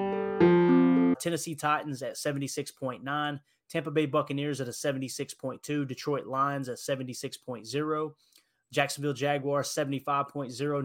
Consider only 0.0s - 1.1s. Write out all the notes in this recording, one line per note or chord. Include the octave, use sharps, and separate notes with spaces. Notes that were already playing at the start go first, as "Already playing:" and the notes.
Already playing: G3
A4
F3 F4
C4
A4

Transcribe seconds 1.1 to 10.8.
Tennessee Titans at 76.9. Tampa Bay Buccaneers at a 76.2, Detroit Lions at 76.0, Jacksonville Jaguars 75.0,